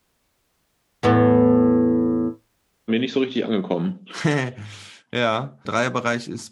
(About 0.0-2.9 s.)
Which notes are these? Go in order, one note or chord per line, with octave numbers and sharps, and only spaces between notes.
E2 A2 B3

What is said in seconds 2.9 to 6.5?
mir nicht so richtig angekommen. ja, Dreierbereich ist